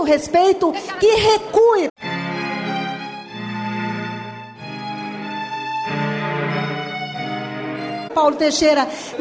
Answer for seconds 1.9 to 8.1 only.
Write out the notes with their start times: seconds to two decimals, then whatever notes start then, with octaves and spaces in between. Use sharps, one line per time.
2.01 C#3 F3 G#3 A5
2.32 G#5
2.64 G5
2.96 G#5
3.28 A#2 F3 G#3 A5
4.57 C3 D#3 G#3 G#5
5.20 A5
5.85 D3 F3 G#3
6.49 F#5
7.13 C3 D#3 G#3
7.76 F5